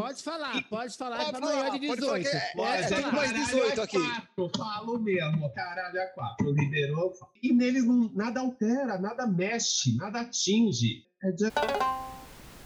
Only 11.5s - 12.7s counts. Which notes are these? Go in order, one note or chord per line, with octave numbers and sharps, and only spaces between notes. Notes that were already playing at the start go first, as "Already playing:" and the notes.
D4
A3
C#4
G#4
C4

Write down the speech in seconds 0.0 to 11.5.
Pode falar, e... pode falar pode pra maior de 18. Pode, é, pode é, é, mais 18 aqui. 4, falo mesmo, caralho, é 4. Liberou. E neles não, nada altera, nada mexe, nada atinge.